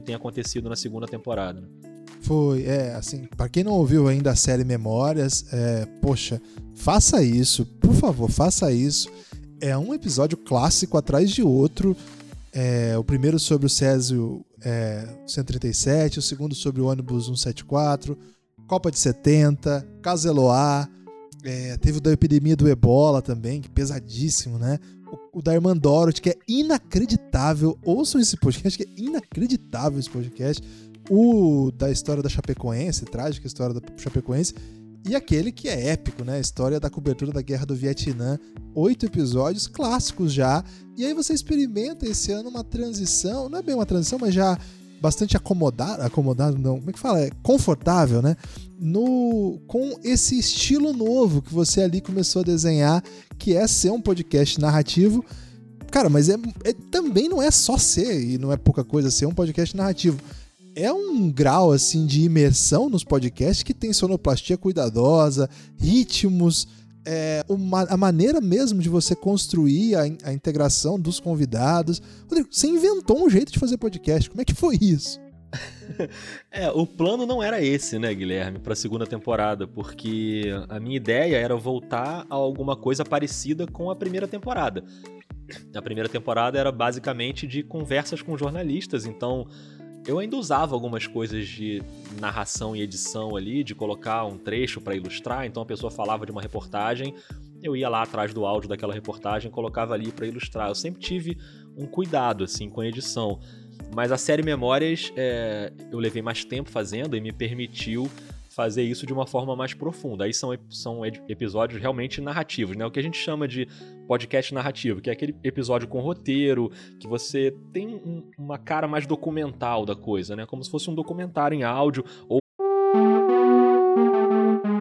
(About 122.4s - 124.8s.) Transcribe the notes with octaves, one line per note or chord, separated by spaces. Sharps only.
G4
A3
B3 F#4
A#3 G4
A3
A3
G#3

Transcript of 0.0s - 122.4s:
tem acontecido na segunda temporada. Foi, é, assim, para quem não ouviu ainda a série Memórias, é, poxa, faça isso, por favor, faça isso. É um episódio clássico atrás de outro. É, o primeiro sobre o Césio é, 137, o segundo sobre o ônibus 174, Copa de 70, Caso Eloá, é, teve o da epidemia do ebola também, que pesadíssimo, né? O, o da Irmã Dorothy, que é inacreditável. Ouçam esse podcast, que é inacreditável esse podcast o da história da Chapecoense, trágica história da Chapecoense, e aquele que é épico, né? A história da cobertura da Guerra do Vietnã. Oito episódios clássicos já. E aí você experimenta esse ano uma transição, não é bem uma transição, mas já bastante acomodado, acomodado não, como é que fala? É confortável, né? No, com esse estilo novo que você ali começou a desenhar, que é ser um podcast narrativo. Cara, mas é, é também não é só ser, e não é pouca coisa ser um podcast narrativo é um grau assim de imersão nos podcasts que tem sonoplastia cuidadosa, ritmos, é, uma, a maneira mesmo de você construir a, a integração dos convidados. Rodrigo, você inventou um jeito de fazer podcast. Como é que foi isso? é, o plano não era esse, né, Guilherme, para a segunda temporada, porque a minha ideia era voltar a alguma coisa parecida com a primeira temporada. A primeira temporada era basicamente de conversas com jornalistas, então eu ainda usava algumas coisas de narração e edição ali, de colocar um trecho para ilustrar. Então a pessoa falava de uma reportagem, eu ia lá atrás do áudio daquela reportagem, colocava ali para ilustrar. Eu sempre tive um cuidado assim com a edição. Mas a série Memórias é, eu levei mais tempo fazendo e me permitiu fazer isso de uma forma mais profunda. Aí são, são episódios realmente narrativos, né? O que a gente chama de podcast narrativo, que é aquele episódio com roteiro, que você tem um, uma cara mais documental da coisa, né? Como se fosse um documentário em áudio ou